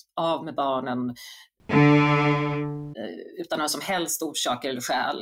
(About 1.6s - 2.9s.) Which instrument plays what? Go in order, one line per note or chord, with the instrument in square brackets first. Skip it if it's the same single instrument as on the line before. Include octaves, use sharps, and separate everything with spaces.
[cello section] D3